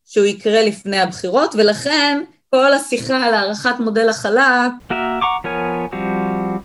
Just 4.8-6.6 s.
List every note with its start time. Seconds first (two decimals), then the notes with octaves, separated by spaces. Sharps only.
4.90 A#3 F#4 A#4 E5
5.21 F#5 A#5 C#6 D6
5.44 F3 B3 A#4 C#5 G#5
5.92 F3 G3 C4 F#4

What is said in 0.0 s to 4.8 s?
שהוא יקרה לפני הבחירות, ולכן כל השיחה על הערכת מודל החל"ת